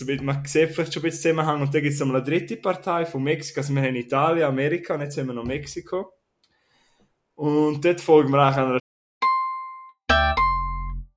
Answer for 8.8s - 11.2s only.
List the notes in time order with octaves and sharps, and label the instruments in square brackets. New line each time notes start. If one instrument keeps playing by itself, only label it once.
[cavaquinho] C6
[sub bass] D2 [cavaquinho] D5 E5 G5
[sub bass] F1 [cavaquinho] C6